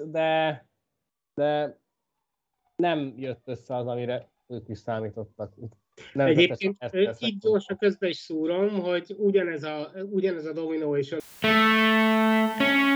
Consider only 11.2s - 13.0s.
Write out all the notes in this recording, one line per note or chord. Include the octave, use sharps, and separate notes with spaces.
A3
C#4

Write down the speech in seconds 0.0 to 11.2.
de, de nem jött össze az, amire ők is számítottak. Nem Egyébként ezt így gyorsan közben is szúrom, hogy ugyanez a, ugyanez a Domino és a